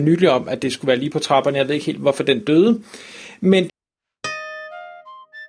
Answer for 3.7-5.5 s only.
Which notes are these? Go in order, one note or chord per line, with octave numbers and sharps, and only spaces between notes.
D#5 A6
F5
C6
A6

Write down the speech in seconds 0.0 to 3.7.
nylig om, at det skulle være lige på trapperne. Jeg ved ikke helt, hvorfor den døde. Men